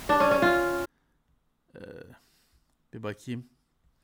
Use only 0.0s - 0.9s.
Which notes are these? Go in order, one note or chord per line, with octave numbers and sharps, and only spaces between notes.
D4
C#4
C#4
F4